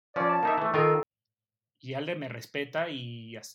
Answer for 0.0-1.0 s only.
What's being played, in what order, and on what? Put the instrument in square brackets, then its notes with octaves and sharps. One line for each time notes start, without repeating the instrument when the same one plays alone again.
[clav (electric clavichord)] F3 C#4 [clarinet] D5
[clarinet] A5
[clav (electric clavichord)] A#3 D#4 E5
E3 A3
[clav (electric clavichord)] D#3 F4 A#4 [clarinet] A4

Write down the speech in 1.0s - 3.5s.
y Alde me respeta y,